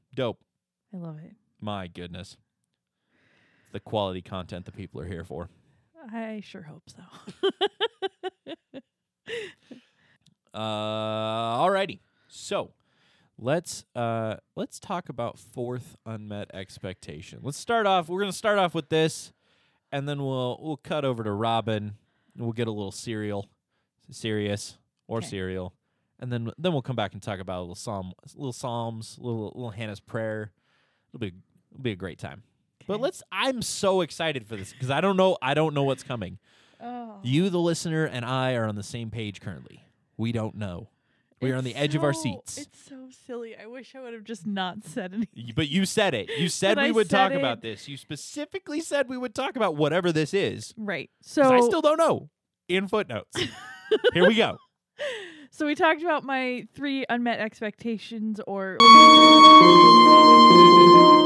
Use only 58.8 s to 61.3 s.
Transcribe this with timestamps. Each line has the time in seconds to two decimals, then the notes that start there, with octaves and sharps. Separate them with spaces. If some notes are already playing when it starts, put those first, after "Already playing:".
Already playing: A#3 C#6
58.94 D#4
59.17 D#4
59.39 D#4
59.60 F3 C6
59.83 A#3
60.06 D#4
60.28 A#3
60.50 F3
60.72 F3
60.94 D#4